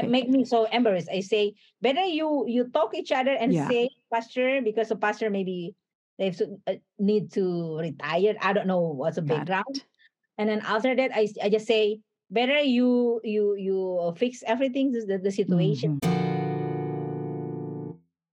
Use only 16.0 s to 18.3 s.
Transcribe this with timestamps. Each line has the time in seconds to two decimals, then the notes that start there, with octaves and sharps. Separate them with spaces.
16.02 A#2 D3 F3 B3 F#4